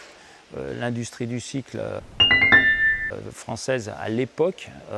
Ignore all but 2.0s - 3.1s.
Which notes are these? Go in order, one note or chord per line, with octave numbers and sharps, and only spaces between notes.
F7
B6
C7
A6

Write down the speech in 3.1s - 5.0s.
française à l'époque